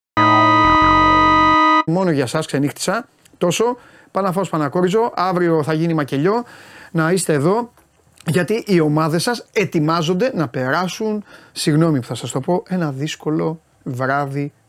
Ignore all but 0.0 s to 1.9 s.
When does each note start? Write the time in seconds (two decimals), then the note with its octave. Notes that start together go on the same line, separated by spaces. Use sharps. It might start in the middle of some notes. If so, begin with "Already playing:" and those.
0.17 A2 D#4 B5
0.64 E1
0.81 F#1